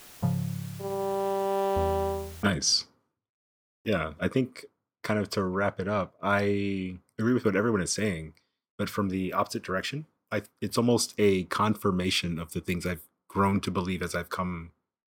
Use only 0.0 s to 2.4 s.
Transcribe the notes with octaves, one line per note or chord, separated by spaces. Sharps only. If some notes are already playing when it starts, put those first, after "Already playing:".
G#2 C#3 F3
G3
E2